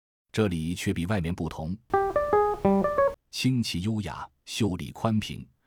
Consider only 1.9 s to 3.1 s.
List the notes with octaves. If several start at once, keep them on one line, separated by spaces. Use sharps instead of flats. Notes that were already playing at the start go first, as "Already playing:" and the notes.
G4
D5
G#4
G3
D5
C#5